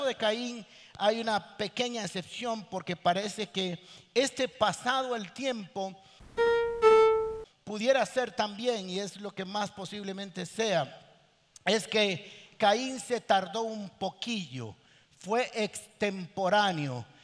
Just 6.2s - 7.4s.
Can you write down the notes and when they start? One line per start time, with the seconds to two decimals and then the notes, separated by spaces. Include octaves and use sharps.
6.38 A#4
6.82 A4